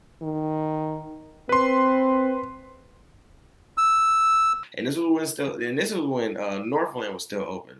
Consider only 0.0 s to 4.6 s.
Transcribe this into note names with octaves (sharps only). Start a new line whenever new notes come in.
D#3
C4 B4 C6
E6